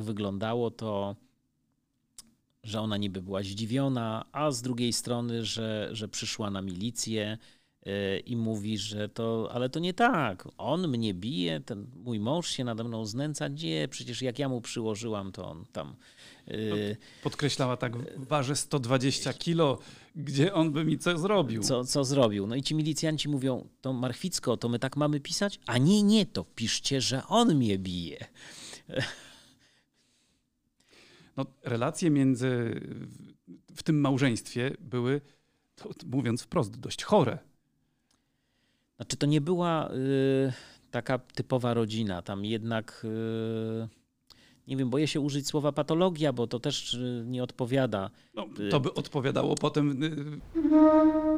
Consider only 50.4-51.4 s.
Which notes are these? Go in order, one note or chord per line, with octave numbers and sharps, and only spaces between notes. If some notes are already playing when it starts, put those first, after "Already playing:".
E4
D4
D#4